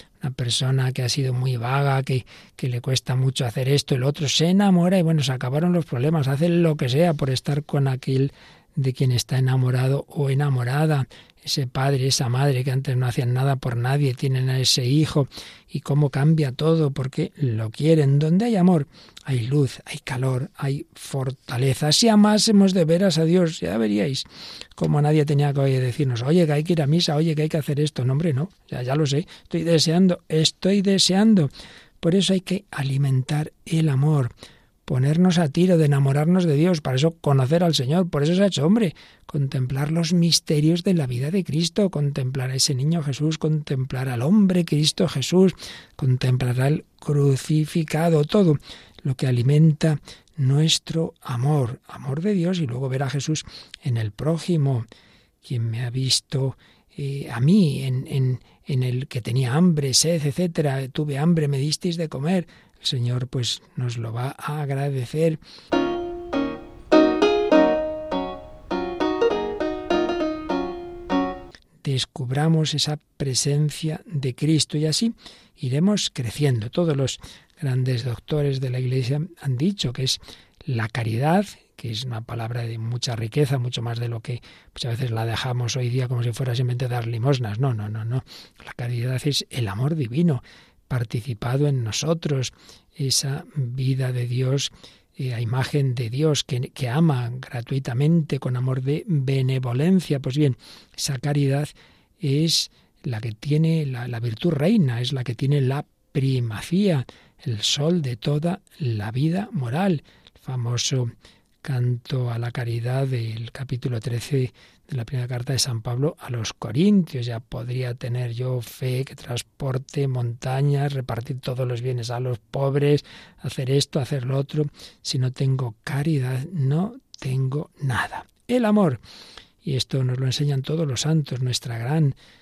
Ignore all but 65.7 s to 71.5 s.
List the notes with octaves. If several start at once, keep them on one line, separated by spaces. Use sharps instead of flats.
D#3 A#3 C#4 F4
D#3 A#3 C#4
F#3 A#3 C#4 D#4 F#4
F4 G#4
F#3 A#3 C#4 D#4
F#3 C#4
F#3 C#4 F4
D#4 F#4
A#4
F#3 A#3 D#4 F4 G#4
D#4 F#4
F#3 A#3 D#4 F4
F4
D#4
F#3 C#4 F4
F#3 C#4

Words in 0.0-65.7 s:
Una persona que ha sido muy vaga, que, que le cuesta mucho hacer esto, el otro se enamora y bueno, se acabaron los problemas, hace lo que sea por estar con aquel de quien está enamorado o enamorada ese padre, esa madre que antes no hacían nada por nadie, tienen a ese hijo y cómo cambia todo porque lo quieren. Donde hay amor, hay luz, hay calor, hay fortaleza. Si amásemos de veras a Dios, ya veríais cómo nadie tenía que decirnos, oye, que hay que ir a misa, oye, que hay que hacer esto. No, hombre, no, ya, ya lo sé, estoy deseando, estoy deseando. Por eso hay que alimentar el amor ponernos a tiro de enamorarnos de Dios, para eso conocer al Señor, por eso se ha hecho hombre, contemplar los misterios de la vida de Cristo, contemplar a ese niño Jesús, contemplar al hombre Cristo Jesús, contemplar al crucificado, todo lo que alimenta nuestro amor, amor de Dios y luego ver a Jesús en el prójimo, quien me ha visto eh, a mí en, en, en el que tenía hambre, sed, etcétera, tuve hambre, me disteis de comer, el Señor pues nos lo va a agradecer.